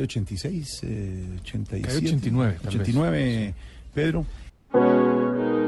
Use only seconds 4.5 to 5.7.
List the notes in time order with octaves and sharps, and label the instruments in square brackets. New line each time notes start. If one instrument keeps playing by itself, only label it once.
[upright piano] B2 B3 [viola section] G#3 C#4 F#4 C#5
[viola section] G#3 D#4 A#4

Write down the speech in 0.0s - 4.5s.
86, eh, 87. Calle 89, tal vez. 89, Pedro,